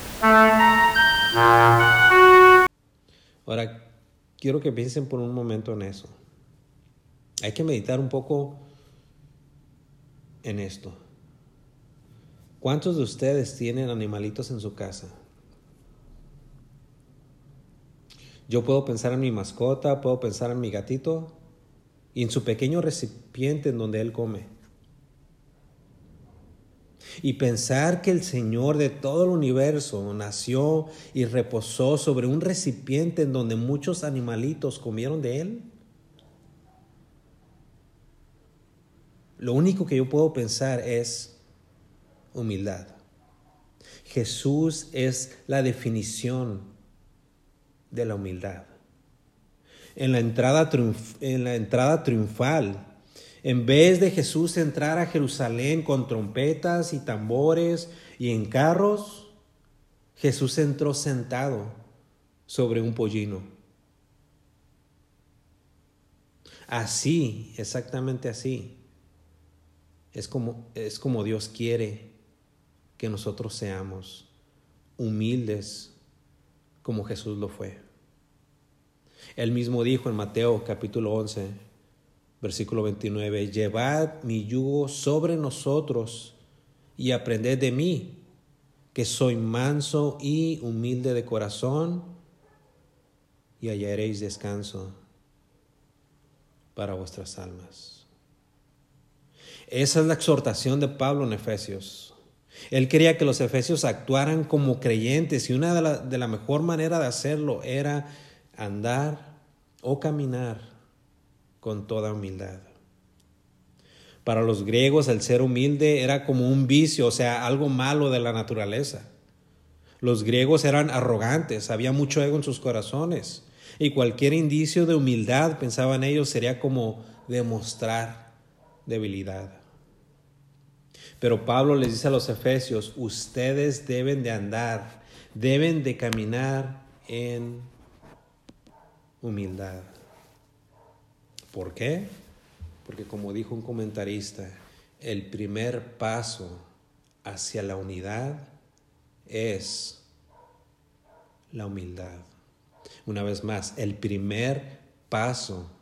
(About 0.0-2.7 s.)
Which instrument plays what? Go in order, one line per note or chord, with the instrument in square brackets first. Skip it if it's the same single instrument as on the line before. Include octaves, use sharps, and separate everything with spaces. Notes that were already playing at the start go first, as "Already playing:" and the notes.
[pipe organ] A3
A#5
G6
A#2
F#5
F#4